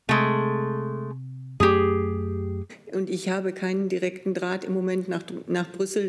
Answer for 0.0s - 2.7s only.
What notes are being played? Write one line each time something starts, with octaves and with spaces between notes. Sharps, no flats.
C3 G#3 A3
F#2 A3 G4 G#4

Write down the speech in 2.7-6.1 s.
Und ich habe keinen direkten Draht im Moment nach, nach Brüssel.